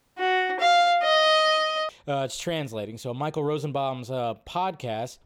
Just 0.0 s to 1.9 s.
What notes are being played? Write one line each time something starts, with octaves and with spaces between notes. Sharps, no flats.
F#4
F5
D#5